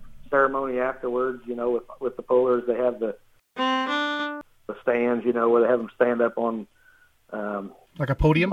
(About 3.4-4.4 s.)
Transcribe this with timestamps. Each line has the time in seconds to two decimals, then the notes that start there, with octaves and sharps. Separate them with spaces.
3.58 C4
3.89 D4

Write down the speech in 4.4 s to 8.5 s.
the stands. You know, where they have them stand up on um, Like a podium.